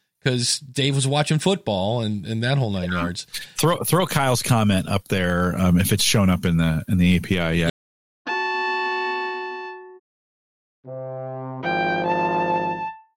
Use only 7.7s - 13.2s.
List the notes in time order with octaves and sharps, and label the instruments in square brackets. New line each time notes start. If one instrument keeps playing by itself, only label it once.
[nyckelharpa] F#4 A5
[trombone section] C3
[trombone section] G#1 F3 [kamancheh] G5
[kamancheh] A5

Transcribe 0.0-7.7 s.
because Dave was watching football and, and that whole nine yards. throw, throw Kyle's comment up there. Um, if it's shown up in the, in the API yet.